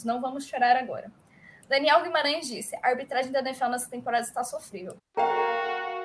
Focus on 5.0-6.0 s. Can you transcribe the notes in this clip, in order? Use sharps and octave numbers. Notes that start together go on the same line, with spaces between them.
F#4 A#4 D5 F5 G5 A#5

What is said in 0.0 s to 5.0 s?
Não vamos chorar agora. Daniel Guimarães disse: a arbitragem da NFL nessa temporada está sofrível.